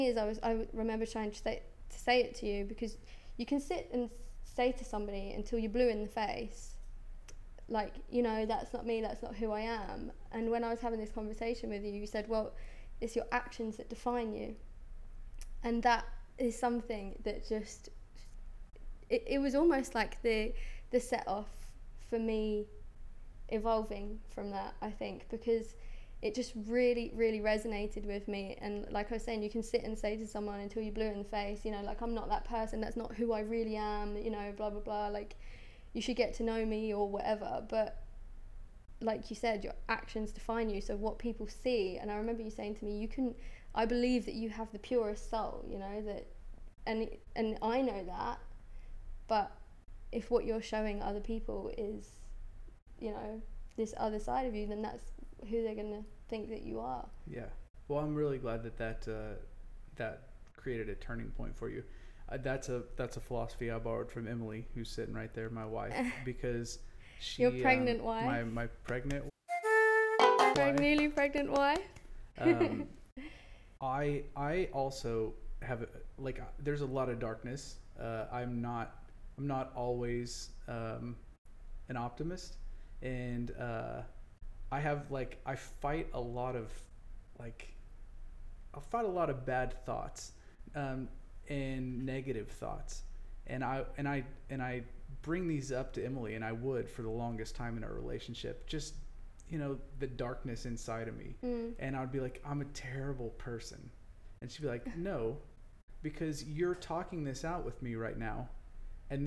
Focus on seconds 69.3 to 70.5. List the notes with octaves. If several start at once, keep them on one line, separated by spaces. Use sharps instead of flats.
F5
A4
A3 G4 B4
F3 C4 G4 G#4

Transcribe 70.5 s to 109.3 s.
Preg- wife. newly pregnant wife. um, I I also have a, like uh, there's a lot of darkness. Uh, I'm not I'm not always um, an optimist, and uh, I have like I fight a lot of like I fight a lot of bad thoughts um, and negative thoughts, and I and I and I bring these up to Emily, and I would for the longest time in our relationship, just you know the darkness inside of me, Mm. and I'd be like, I'm a terrible person, and she'd be like, No, because you're talking this out with me right now, and